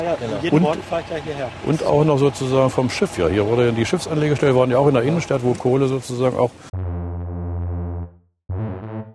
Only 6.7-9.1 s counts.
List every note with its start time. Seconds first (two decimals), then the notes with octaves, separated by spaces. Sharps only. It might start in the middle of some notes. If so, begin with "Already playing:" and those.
6.73 F#2
6.84 F2
8.49 F#2
8.59 A2
8.69 F#2
8.82 A2